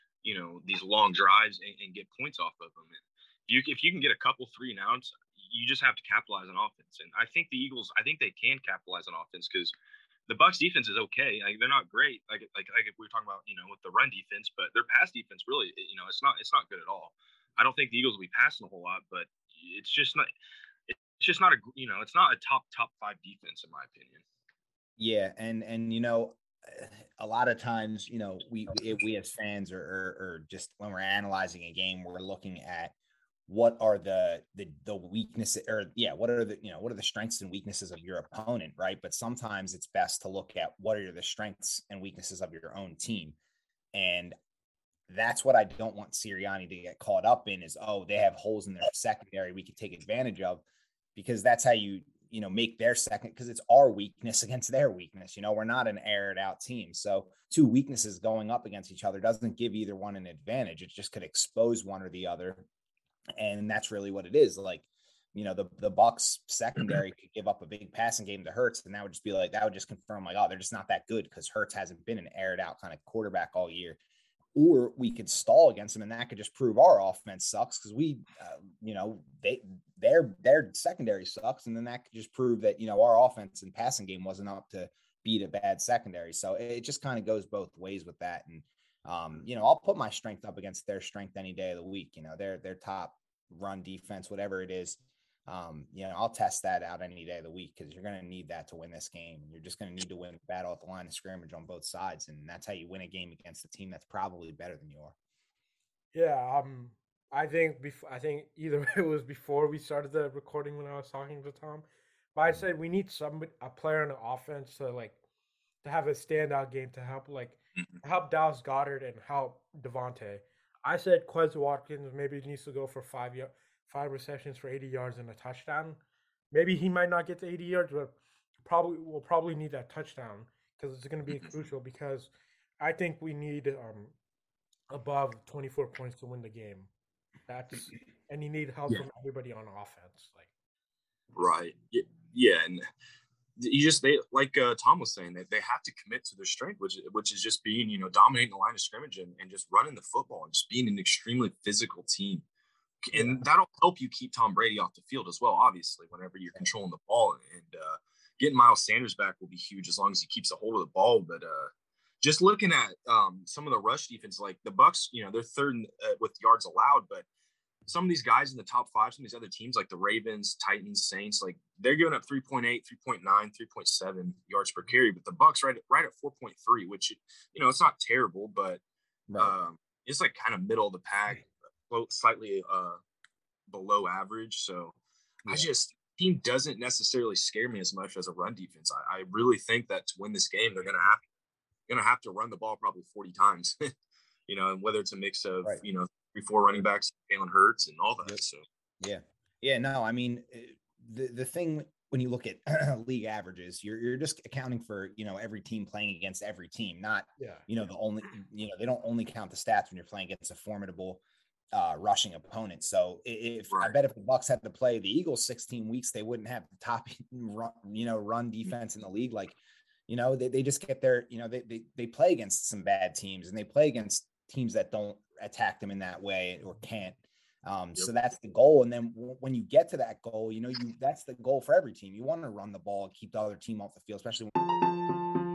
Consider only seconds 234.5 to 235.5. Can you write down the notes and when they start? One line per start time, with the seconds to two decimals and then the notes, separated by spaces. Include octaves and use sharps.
234.55 F3 A5
234.69 A#5
234.82 F3 A5
235.09 F3
235.35 F3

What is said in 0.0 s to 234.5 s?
you know, these long drives and, and get points off of them. And if you if you can get a couple three and outs, you just have to capitalize on offense. And I think the Eagles, I think they can capitalize on offense because the Bucs defense is okay. Like they're not great. Like like like we were talking about, you know, with the run defense, but their pass defense really, you know, it's not it's not good at all. I don't think the Eagles will be passing a whole lot, but it's just not it's just not a you know it's not a top top five defense in my opinion. Yeah, and and you know a lot of times you know we we as fans or, or, or just when we're analyzing a game we're looking at what are the the the weaknesses or yeah what are the you know what are the strengths and weaknesses of your opponent right? But sometimes it's best to look at what are the strengths and weaknesses of your own team. And that's what I don't want Sirianni to get caught up in is oh they have holes in their secondary we could take advantage of because that's how you you know make their second because it's our weakness against their weakness you know we're not an aired out team. So two weaknesses going up against each other doesn't give either one an advantage. It just could expose one or the other. And that's really what it is like you know the the Bucs secondary could give up a big passing game to Hurts and that would just be like that would just confirm like oh they're just not that good because Hurts hasn't been an aired out kind of quarterback all year or we could stall against them and that could just prove our offense sucks because we uh, you know they their their secondary sucks and then that could just prove that you know our offense and passing game wasn't up to beat a bad secondary. So it just kind of goes both ways with that and um, you know i'll put my strength up against their strength any day of the week you know their their top run defense whatever it is um, you know, I'll test that out any day of the week because you're going to need that to win this game. You're just going to need to win a battle at the line of scrimmage on both sides, and that's how you win a game against a team that's probably better than you are. Yeah, um, I think before I think either it was before we started the recording when I was talking to Tom, but I mm-hmm. said we need some a player on the offense to like to have a standout game to help like mm-hmm. help Dallas Goedert and help DeVonta. I said Quez Watkins maybe needs to go for five years five receptions for 80 yards and a touchdown. Maybe he might not get to 80 yards, but probably will probably need that touchdown because it's going to be mm-hmm. crucial. Because I think we need um, above 24 points to win the game. That's and you need help yeah. from everybody on offense. Like right, yeah, and you just they like uh, Tom was saying that they have to commit to their strength, which which is just being you know dominating the line of scrimmage and, and just running the football and just being an extremely physical team and that'll help you keep Tom Brady off the field as well. Obviously, whenever you're controlling the ball, and uh, getting Miles Sanders back will be huge as long as he keeps a hold of the ball. But uh, just looking at um, some of the rush defense, like the Bucs, you know, they're third in, uh, with yards allowed, but some of these guys in the top five, some of these other teams like the Ravens, Titans, Saints, like they're giving up 3.8, 3.9, 3.7 yards per carry, but the Bucs right at, right at 4.3, which you know it's not terrible, but right. um, it's like kind of middle of the pack slightly uh, below average. So yeah. I just team doesn't necessarily scare me as much as a run defense. I, I really think that to win this game, they're gonna have gonna have to run the ball probably 40 times. you know, and whether it's a mix of right. you know three four running backs, Jalen Hurts, and all that. Yep. So yeah, yeah. No, I mean eh, the the thing when you look at league averages, you're you're just accounting for you know every team playing against every team, not yeah. you know the only you know they don't only count the stats when you're playing against a formidable uh, rushing opponents. So if right. I bet if the Bucs had to play the Eagles 16 weeks, they wouldn't have the top run, you know, run defense in the league. Like, you know, they, they just get their, you know, they, they, they play against some bad teams and they play against teams that don't attack them in that way or can't. Um, yep. so that's the goal. And then w- when you get to that goal, you know, you, that's the goal for every team. You want to run the ball and keep the other team off the field, especially